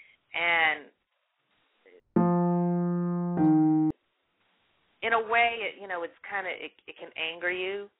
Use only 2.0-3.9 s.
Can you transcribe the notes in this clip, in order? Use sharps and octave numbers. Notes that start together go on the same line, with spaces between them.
F3
D#3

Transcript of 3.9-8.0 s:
in a way, it, you know, it's kind of it, it can anger you.